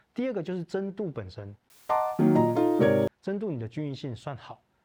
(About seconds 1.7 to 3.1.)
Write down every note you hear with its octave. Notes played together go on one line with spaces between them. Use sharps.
D#5 F#5 A5 A#5 C6 D6
D#3 F#3 A#3
A#2 D#5 A#5
D#4 F4 A4
G#2 C3 A#4 C#5 D5 G#6